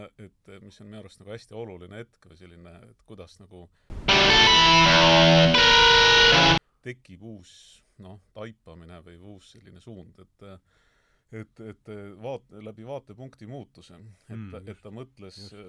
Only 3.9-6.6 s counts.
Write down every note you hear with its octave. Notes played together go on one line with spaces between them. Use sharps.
D2 G3
A#2 A4
E3 B5
E2
A#4 B4
C#3 E3